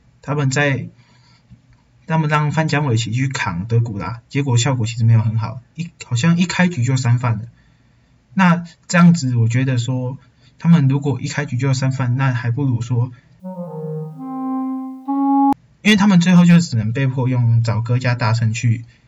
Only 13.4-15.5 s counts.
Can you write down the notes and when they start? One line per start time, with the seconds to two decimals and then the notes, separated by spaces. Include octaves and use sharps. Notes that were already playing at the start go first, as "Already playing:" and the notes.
13.43 F#3
13.55 F3
13.68 D#3
14.14 C4
15.08 C#4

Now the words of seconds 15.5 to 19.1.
因为他们最后就只能被迫用找哥加大神去